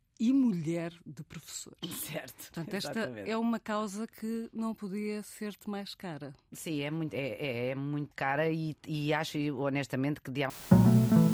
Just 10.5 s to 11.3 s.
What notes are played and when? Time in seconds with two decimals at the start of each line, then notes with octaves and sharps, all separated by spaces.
10.71 B1 A#2 F#3 G#3
10.84 B2 A3
11.12 E3 A3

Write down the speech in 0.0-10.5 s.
e mulher de professores. Certo. Portanto, esta exatamente. é uma causa que não podia ser-te mais cara. Sim, é muito, é, é- é muito cara e, e acho honestamente que de há